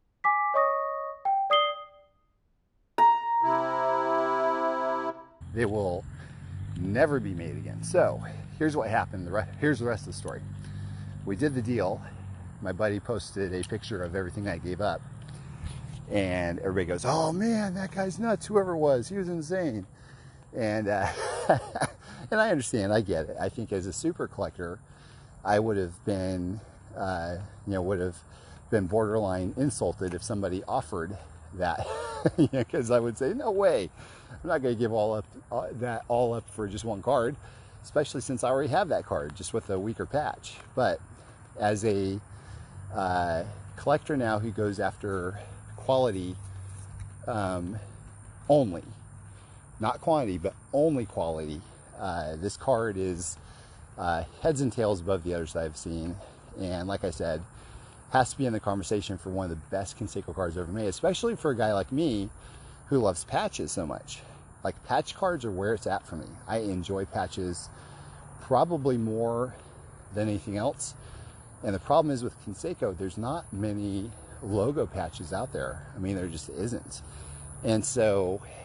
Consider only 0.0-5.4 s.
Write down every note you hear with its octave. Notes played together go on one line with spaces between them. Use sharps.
G#5 D6 B6
C#5 D#5 C#6 D#6 A#6
G5
D5 D#6 C7 G7
A#5
C3 E4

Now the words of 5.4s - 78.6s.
They will never be made again. So here's what happened. Here's the rest of the story. We did the deal. My buddy posted a picture of everything I gave up. And everybody goes, oh man, that guy's nuts. Whoever it was, he was insane. And, uh, and I understand, I get it. I think as a super collector, I would have been, uh, you know, would have been borderline insulted if somebody offered that because I would say, no way, I'm not going to give all up uh, that all up for just one card, especially since I already have that card just with a weaker patch. But as a uh, collector now who goes after quality um, only, not quantity, but only quality, uh, this card is uh, heads and tails above the others I've seen. And like I said, has to be in the conversation for one of the best Canseco cards ever made, especially for a guy like me who loves patches so much. Like patch cards are where it's at for me. I enjoy patches probably more than anything else. And the problem is with Canseco, there's not many logo patches out there. I mean, there just isn't. And so